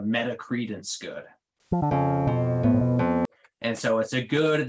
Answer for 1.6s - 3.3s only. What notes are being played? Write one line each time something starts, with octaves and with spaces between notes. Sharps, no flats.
F3
D3
F2 C#3
B2 F3
A2 B3
A2
B2
F2